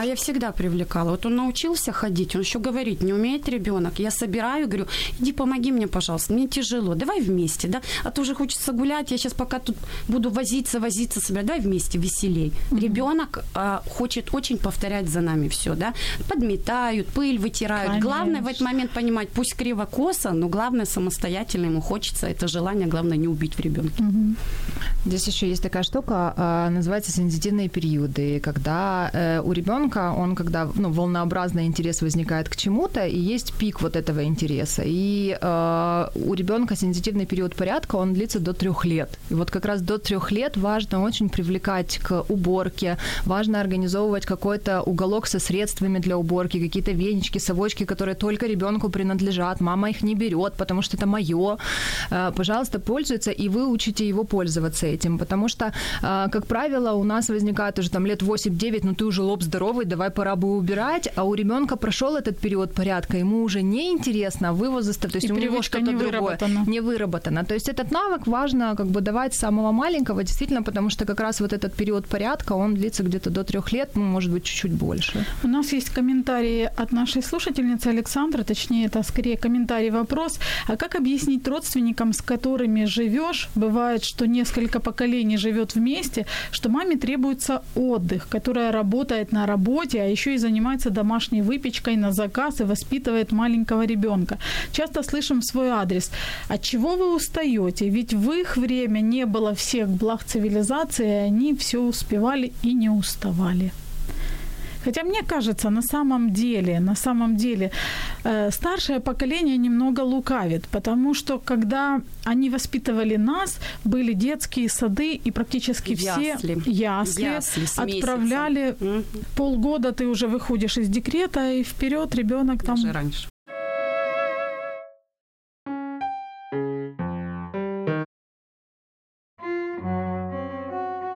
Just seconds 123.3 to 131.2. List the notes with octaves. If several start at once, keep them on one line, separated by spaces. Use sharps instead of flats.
C#5 E5
C#4
G5
C#3
F2
G3
D#3
F4
F#2 F#3
C4 C#4
F#4